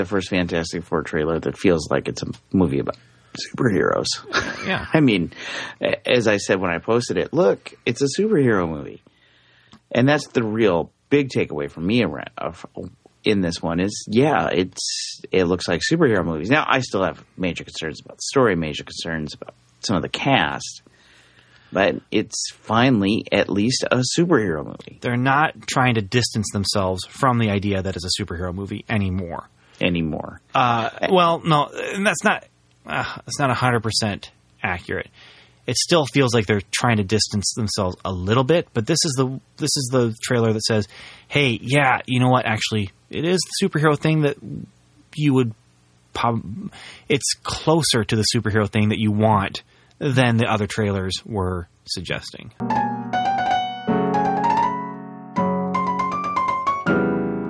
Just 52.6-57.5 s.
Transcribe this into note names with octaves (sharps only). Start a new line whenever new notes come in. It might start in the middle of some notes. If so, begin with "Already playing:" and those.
Already playing: B2 G3 A#3
A5
G#5
F#5
G5
F#5
G5
F#5
C#3 F#3 A3
G#5
G5
G#5
A#5
A5
A#5
B5
F#2 C#3 F#3 B5
C6
B5
C6
D6
D6
C6
C6
C#6
F2 C#3 E3 G3 B3 F6